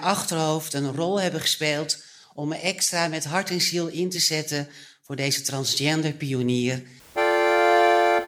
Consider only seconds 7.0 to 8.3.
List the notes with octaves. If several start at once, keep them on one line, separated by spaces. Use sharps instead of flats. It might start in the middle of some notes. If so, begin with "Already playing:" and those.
F4 A4 D5 F5 G5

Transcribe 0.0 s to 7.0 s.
achterhoofd een rol hebben gespeeld om me extra met hart en ziel in te zetten voor deze transgender pionier